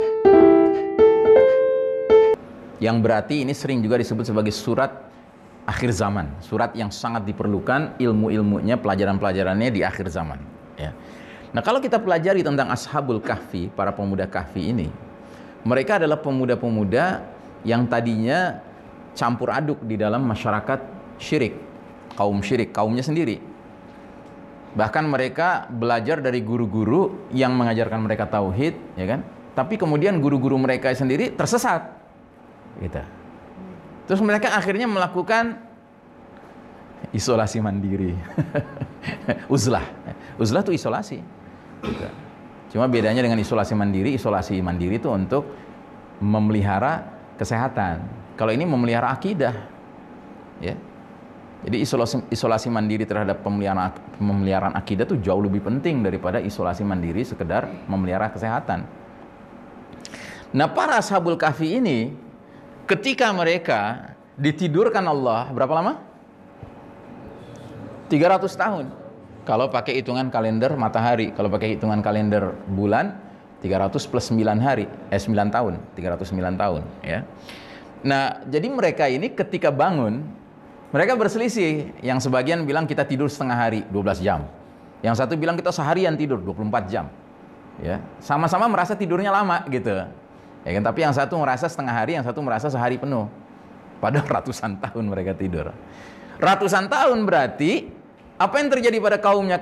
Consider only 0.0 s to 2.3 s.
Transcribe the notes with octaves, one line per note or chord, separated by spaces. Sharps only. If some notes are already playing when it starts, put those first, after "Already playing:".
Already playing: A4
G4
E4
G4
A4
A4
C5
A4